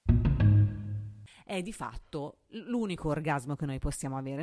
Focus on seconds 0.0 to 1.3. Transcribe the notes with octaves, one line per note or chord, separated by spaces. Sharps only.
B2
C#3
G#2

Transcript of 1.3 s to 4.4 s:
è di fatto l'unico orgasmo che noi possiamo avere.